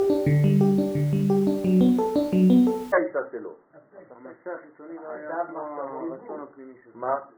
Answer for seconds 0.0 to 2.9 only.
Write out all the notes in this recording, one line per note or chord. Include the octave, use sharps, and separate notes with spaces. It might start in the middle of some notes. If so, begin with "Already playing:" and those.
Already playing: G4
D4
D3
G3
G4
D4
D3
G3
G4
D4
F#3
B3
A4
D4
F#3
B3
A4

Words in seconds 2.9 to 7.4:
האישה שלו. לא. מה?